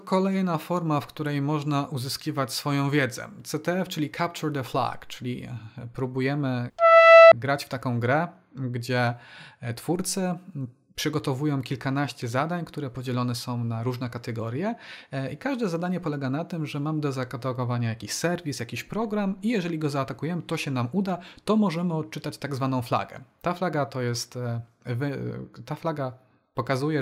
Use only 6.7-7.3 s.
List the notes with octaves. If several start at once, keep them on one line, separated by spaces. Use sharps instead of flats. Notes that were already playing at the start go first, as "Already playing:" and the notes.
E5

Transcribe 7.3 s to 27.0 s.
grać w taką grę, gdzie twórcy przygotowują kilkanaście zadań, które podzielone są na różne kategorie e, i każde zadanie polega na tym, że mam do zaatakowania jakiś serwis, jakiś program i jeżeli go zaatakujemy, to się nam uda, to możemy odczytać tak zwaną flagę. Ta flaga to jest e, ta flaga pokazuje,